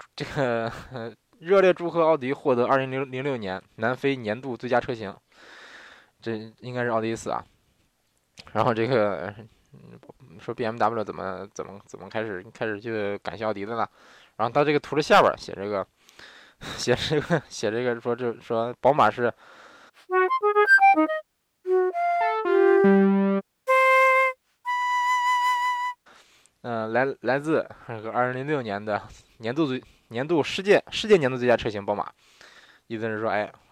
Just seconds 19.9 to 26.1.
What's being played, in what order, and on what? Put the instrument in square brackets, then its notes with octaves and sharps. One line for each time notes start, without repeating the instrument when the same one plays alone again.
[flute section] F#4
C6
G#4
G#4
G6
G5
D#4
D#5
[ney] F#4
F5
[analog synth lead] A4
[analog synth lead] F4 [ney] G4
[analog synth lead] G3
[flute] C5
B5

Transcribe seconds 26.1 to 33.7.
嗯来来自那个二零零六年的年度最年度世界世界年度最佳车型宝马，意思是说哎